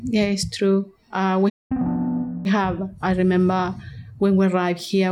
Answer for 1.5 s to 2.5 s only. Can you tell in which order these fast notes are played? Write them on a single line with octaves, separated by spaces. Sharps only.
C4 B3 F3 D4